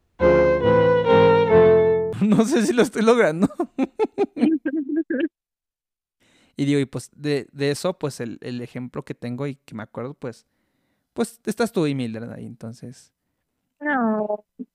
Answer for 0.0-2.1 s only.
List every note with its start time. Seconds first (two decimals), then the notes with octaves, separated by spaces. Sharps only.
0.20 D2 C#3 F3 C5
0.63 A2 E3 A3 C4 B4
1.06 G#2 E3 G#3 C4 A#4
1.49 F2 C3 F3 A3 A4